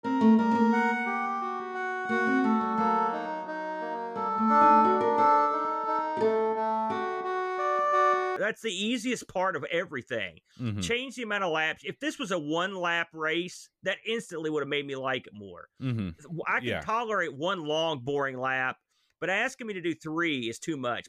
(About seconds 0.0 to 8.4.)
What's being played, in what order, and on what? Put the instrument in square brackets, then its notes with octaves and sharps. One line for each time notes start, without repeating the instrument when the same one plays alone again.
[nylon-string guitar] C4 [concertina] A#4
[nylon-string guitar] A3
[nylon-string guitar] G3 [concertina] A#4
[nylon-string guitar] C4
A#3
[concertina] F#5
G4
F#4
F#5
[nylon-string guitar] A#3 [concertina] F#4
[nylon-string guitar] C4
[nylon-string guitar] A3 [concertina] A4
[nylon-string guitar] G3
[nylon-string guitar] F#3 [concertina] A#3
[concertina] D#4
D#4
A#3
[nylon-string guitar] G3 [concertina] A4
[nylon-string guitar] A3
[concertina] D4
[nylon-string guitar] D#4
[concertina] D4 [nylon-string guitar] F#4
[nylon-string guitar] A#4
[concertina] A4 [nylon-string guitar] C5
[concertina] D#4
D#4
[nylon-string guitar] G4
[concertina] A3 [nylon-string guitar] A4
[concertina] A3
[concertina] F#4 [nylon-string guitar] G4
[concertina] F#4
D5
F#4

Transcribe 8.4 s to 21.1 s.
That's the easiest part of everything. Mhm. Change the amount of laps. If this was a one lap race, that instantly would have made me like it more. Mhm. I can Yeah. tolerate one long, boring lap, but asking me to do three is too much.